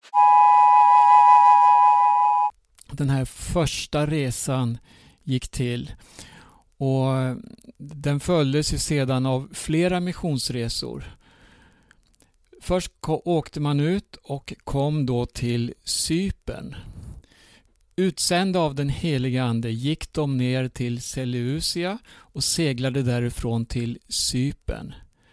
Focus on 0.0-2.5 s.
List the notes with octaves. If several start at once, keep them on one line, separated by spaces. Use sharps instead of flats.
G#5 B5